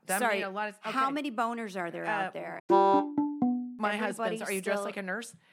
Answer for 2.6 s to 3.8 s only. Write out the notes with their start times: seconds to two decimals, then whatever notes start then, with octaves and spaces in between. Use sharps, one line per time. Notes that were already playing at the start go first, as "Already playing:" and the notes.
2.70 G3 F4
2.94 D4
3.18 D4
3.42 B3